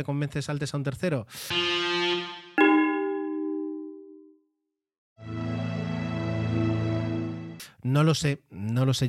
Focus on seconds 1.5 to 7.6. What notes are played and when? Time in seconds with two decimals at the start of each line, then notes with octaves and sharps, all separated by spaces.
1.51 F3
2.58 D#4 G4
5.15 E2 A2 E5